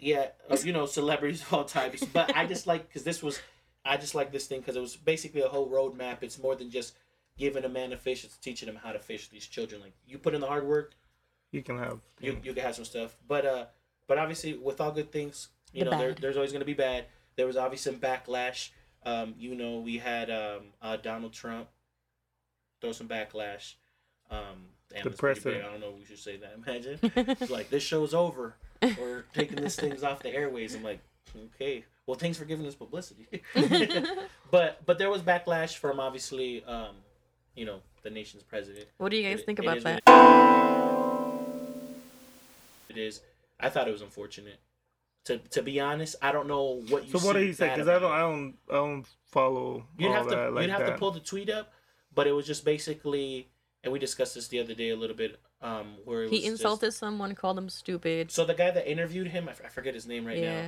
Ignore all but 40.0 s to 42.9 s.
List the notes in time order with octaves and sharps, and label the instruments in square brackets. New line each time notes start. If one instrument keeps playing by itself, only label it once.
[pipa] D3 E3 B3 C4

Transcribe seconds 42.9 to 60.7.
it is. I thought it was unfortunate. To to be honest, I don't know what you. So what see did he say? Because I don't. I don't, I don't follow You'd all have to that like you'd have that. to pull the tweet up, but it was just basically, and we discussed this the other day a little bit, um, where it was He just- insulted someone, called him stupid. so the guy that interviewed him, I, f- I forget his name right Yeah.